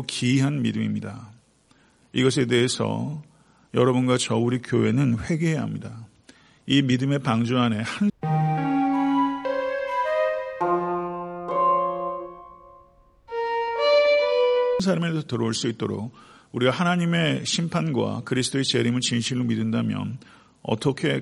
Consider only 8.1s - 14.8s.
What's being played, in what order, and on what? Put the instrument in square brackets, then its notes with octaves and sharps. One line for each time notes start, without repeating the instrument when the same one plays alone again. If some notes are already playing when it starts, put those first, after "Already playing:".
[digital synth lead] D#3 [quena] G5
[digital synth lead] C#4
[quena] B5
[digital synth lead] C5 [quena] C#5
[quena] B5
D#5
[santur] F3
C5 C#5
[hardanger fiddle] A#4
D5
B4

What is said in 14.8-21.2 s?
사람이라도 들어올 수 있도록 우리가 하나님의 심판과 그리스도의 재림을 진실로 믿는다면 어떻게